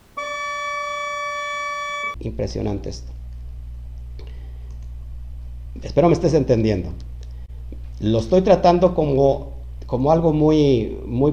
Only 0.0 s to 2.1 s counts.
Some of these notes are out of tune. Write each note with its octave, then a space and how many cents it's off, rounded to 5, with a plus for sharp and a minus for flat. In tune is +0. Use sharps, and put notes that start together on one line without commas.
D5 +0 D6 -45